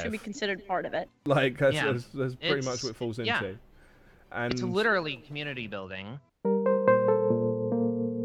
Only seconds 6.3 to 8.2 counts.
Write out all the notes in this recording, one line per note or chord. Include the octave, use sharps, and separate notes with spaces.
G3 A#4
C5
A#2 C5
A4
A#2
A#3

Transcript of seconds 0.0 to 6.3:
should be considered part of it. like that's, Yeah. that's, that's pretty much what it falls yeah. into. And It's literally community building.